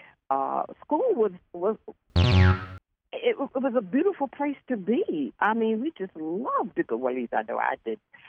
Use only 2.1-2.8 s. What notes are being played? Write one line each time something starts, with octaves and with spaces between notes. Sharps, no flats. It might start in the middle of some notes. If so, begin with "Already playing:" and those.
F2
B2
F#2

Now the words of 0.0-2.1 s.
uh, school was was